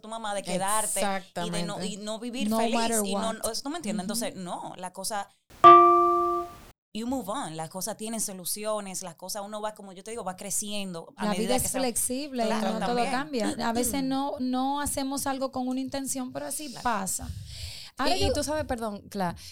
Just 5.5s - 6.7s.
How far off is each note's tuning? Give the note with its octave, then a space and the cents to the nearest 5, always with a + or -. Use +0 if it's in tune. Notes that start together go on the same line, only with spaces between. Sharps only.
F4 +0 F5 +0 D6 +0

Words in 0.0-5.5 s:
tu mamá, de quedarte y de no, Exactamente. y no vivir No feliz. matter Y no. ¿tú me entiendes? Entonces, no, la cosa,